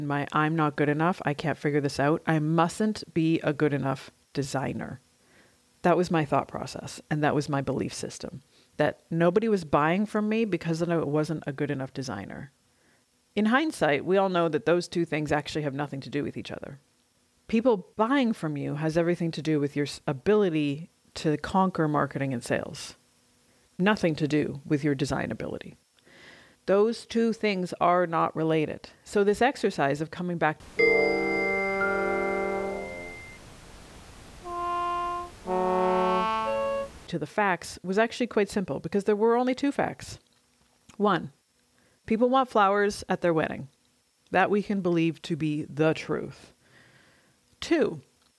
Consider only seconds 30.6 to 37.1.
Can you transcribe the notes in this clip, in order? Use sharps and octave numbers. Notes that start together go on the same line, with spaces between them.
D3 G3 E4 A4 A#4 C7
F2 F6
F4
F#3 A3
C#5